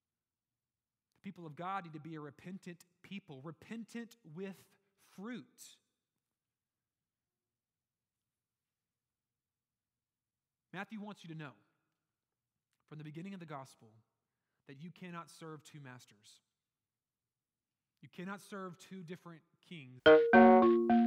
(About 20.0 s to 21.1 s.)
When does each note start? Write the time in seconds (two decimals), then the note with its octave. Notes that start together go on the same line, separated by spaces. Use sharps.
20.06 D#3 A#4
20.33 F#3 A#3
20.62 F4
20.90 A#3